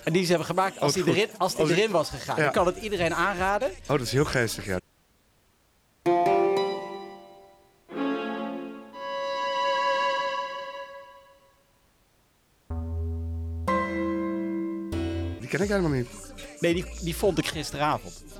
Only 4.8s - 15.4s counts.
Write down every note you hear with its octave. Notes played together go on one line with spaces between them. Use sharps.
F3
G3
B5
F3 A3 C#4 F4
C#5 B5
E2
A2 G3 C5 C6 B6
F2 D3 E4 F#4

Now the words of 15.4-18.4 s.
Die ken ik helemaal niet. Nee, die, die vond ik gisteravond.